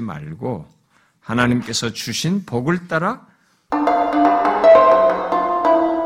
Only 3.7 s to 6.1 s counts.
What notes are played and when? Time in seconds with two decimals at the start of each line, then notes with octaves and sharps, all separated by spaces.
3.72 D4
3.87 F5
4.13 D4
4.25 G3
4.45 G#3
4.64 E5
4.75 C5
4.91 F#3
5.10 F#3
5.32 F4
5.65 E4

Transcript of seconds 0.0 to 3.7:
말고 하나님께서 주신 복을 따라